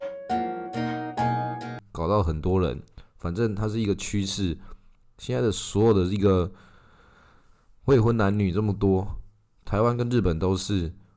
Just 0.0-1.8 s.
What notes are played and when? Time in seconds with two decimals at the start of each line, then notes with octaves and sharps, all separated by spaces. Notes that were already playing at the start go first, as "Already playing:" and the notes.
Already playing: C#5
0.29 G#2 F3 A#3 F#5
0.73 B2 A#3 D#4
1.17 B2 A#3 D#4 G#5
1.61 B2 A#3 D#4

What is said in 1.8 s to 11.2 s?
搞到很多人，反正它是一个趋势。现在的所有的一个未婚男女这么多，台湾跟日本都是。